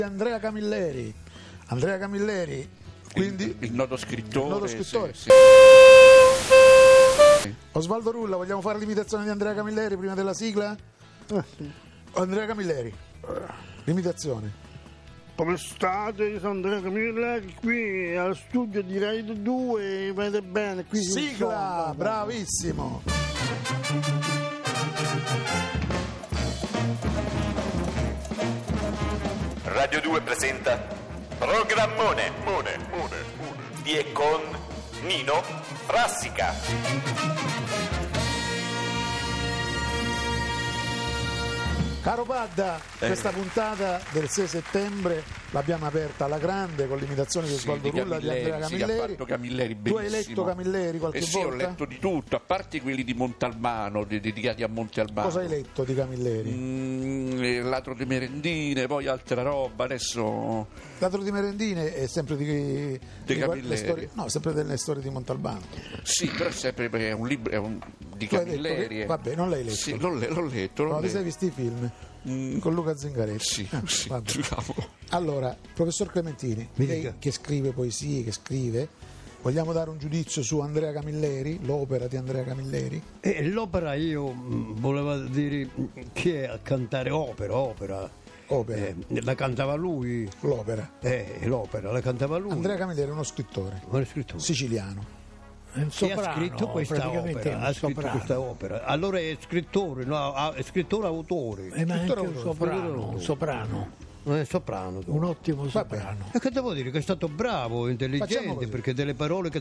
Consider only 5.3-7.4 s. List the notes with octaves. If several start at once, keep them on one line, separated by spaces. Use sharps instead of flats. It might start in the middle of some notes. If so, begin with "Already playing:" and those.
Already playing: C5
C5
D5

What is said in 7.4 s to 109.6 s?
sì. Osvaldo Rulla, vogliamo fare l'imitazione di Andrea Camilleri prima della sigla? Andrea Camilleri, l'imitazione. Come state? Io sono Andrea Camilleri qui al studio di Radio 2, vedete bene qui Sigla, bravissimo. Radio 2 presenta Programmone Mone, Mone, Mone. di e con Nino Frassica. Caro Padda, questa puntata del 6 settembre l'abbiamo aperta alla grande con l'imitazione di Sì, Osvaldo di Rulla di Camilleri, Andrea sì, Camilleri. fatto Camilleri tu hai letto Camilleri qualche Eh sì, volta? ho letto di tutto, a parte quelli di Montalbano, de- dedicati a Montalbano. Cosa hai letto di Camilleri? Mm, eh, Ladro di merendine, poi altra roba, adesso Ladro di merendine è sempre di, di que- Camilleri. le storie, no, sempre delle storie di Montalbano. sì, però è sempre è un libro è un- di Tu Camilleri. che- eh. vabbè, non l'hai letto. Sì, l'ho, l'ho letto. l'ho No, ti letto. sei visti i film con Luca Zingaretti? Sì, Ah, sì. Allora, professor Clementini, lei che scrive poesie, che scrive, vogliamo dare un giudizio su Andrea Camilleri, l'opera di Andrea Camilleri? E l'opera io mh, volevo dire mh, chi è a cantare opera, opera. Opera, Eh, la cantava lui, l'opera. eh, l'opera la cantava lui. Andrea Camilleri è uno scrittore Buon scrittore. siciliano. Soprano, ha scritto questa opera? Ha scritto soprano. questa opera. Allora è scrittore, no, è scrittore autore. Eh, ma è anche Scrittore un autore, soprano, un soprano, Non è soprano. tu. un ottimo soprano. E che devo dire? Che è stato bravo, intelligente, perché delle parole che